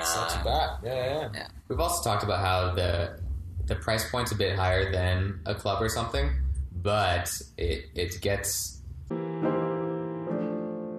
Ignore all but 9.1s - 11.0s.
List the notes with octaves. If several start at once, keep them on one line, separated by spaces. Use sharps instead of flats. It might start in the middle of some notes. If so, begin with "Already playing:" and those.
Already playing: E3 A#3 E4 G4 C5
E3 A#3 E4 G4 C5
F3 A3 D4